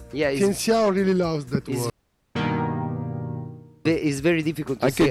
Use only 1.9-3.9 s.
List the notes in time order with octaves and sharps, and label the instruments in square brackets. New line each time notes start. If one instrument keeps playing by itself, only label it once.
[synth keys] G2 B2 D#3 A#3